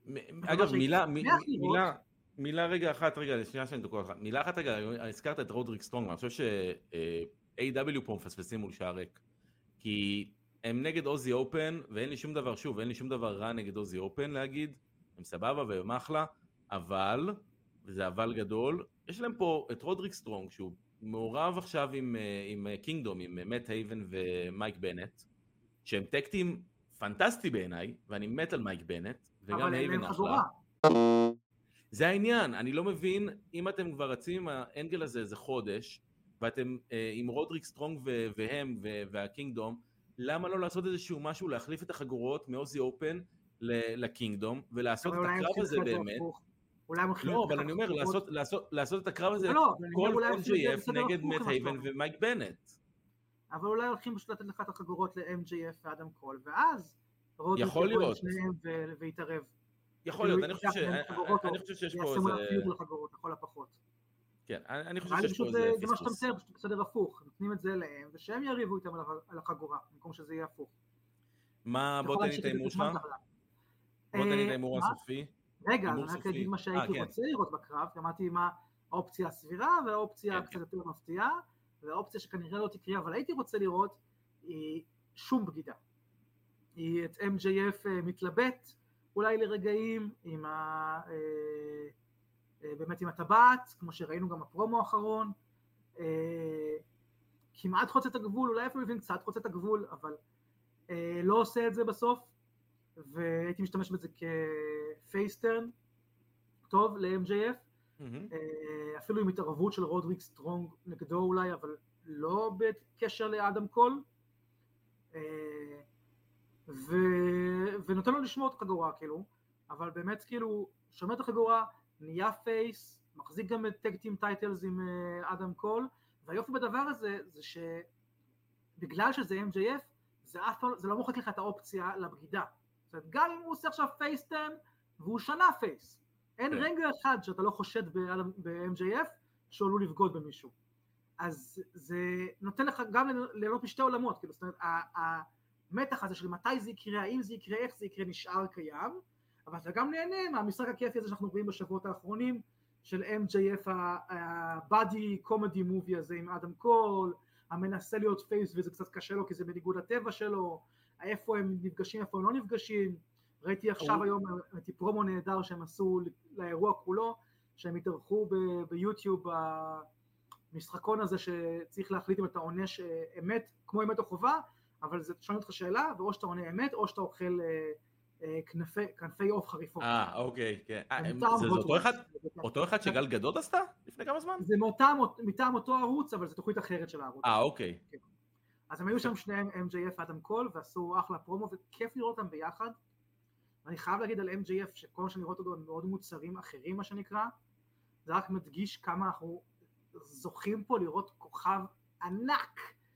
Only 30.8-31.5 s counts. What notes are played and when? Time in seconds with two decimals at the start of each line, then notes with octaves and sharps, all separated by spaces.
30.84 D#3
30.89 E2
30.94 A#2